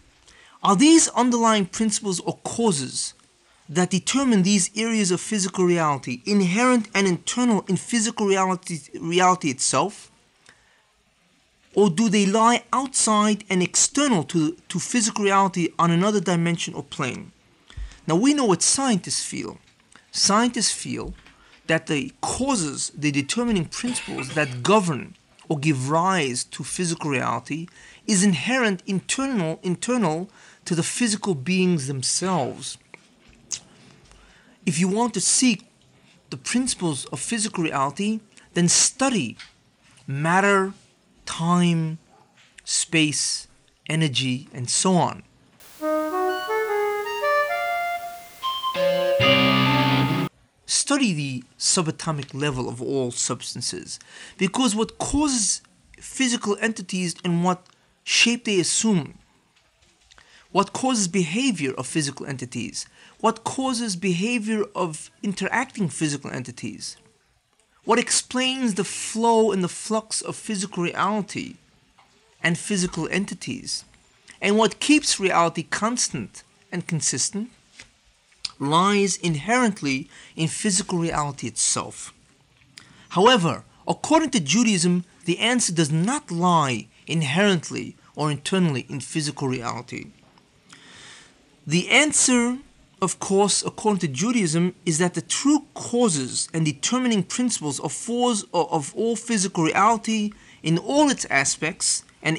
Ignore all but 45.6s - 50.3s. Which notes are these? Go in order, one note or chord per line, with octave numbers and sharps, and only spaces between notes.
D#4
F#4
F#6
A4
G#4
A#5
D5
F5
C6
C5 C#5 F5
C2 G3 C4 D5 D#6 C7 F7
B1 C#4 A5
D#3 F#3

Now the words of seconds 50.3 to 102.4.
Study the subatomic level of all substances because what causes physical entities and what shape they assume what causes behavior of physical entities, what causes behavior of interacting physical entities, what explains the flow and the flux of physical reality and physical entities, and what keeps reality constant and consistent lies inherently in physical reality itself. However, according to Judaism, the answer does not lie inherently or internally in physical reality. The answer, of course, according to Judaism, is that the true causes and determining principles of, force, of all physical reality in all its aspects and